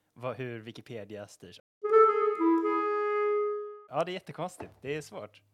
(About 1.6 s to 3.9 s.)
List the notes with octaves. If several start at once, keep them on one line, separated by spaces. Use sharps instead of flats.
G#4
A4
G#4
G#4
E4
G#4